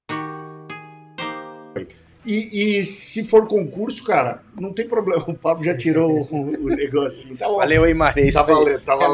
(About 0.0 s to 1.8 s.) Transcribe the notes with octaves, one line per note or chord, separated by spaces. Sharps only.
D#3 F#4 G4
G#4
A#3 D#4 G4 C5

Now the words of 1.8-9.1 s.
aí. E, e se for concurso, cara, não tem problema. O Pablo já tirou o, o negocinho. Tá bom. Valeu aí, Marê. isso Tá valendo, tá É valendo.